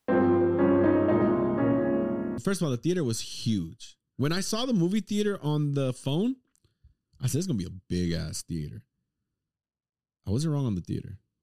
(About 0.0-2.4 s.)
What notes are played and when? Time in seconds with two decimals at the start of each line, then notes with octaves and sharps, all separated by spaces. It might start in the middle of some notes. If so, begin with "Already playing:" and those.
0.08 G2 F3 G#3 C4
0.59 G2 F3 G#3 C#4
0.84 D#4
1.08 C2 A#2 G#3 D#4
1.58 A#2 G#3 C#4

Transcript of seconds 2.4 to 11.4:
First of all, the theater was huge. When I saw the movie theater on the phone, I said it's gonna be a big ass theater. I wasn't wrong on the theater,